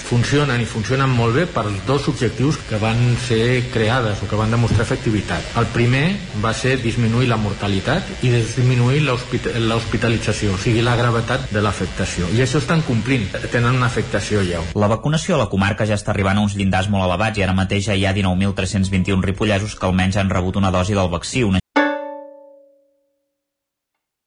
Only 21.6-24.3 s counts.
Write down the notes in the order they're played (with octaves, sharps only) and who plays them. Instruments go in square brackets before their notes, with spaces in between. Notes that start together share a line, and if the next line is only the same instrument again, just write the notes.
[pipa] D4 C#5 A5